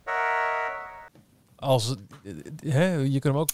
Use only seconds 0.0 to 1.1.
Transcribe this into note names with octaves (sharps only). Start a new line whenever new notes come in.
A#4 C#5 D#5 E5 F#5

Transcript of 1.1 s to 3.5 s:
Als, het- eh, hè, je kunt hem ook...